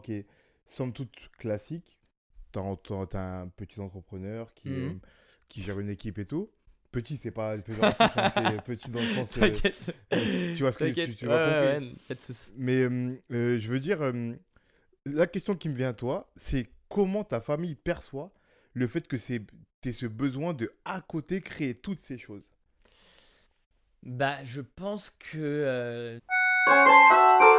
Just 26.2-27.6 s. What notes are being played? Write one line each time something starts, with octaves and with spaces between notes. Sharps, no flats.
F#5
C#4 C5 C#5
C5 A5 C6
F#4 E5 F#5
A4 A#4 C5 D6